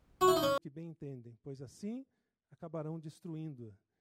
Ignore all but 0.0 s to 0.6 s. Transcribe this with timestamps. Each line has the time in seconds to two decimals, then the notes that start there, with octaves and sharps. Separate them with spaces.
0.21 F#4
0.28 E4
0.36 D#4
0.43 C#4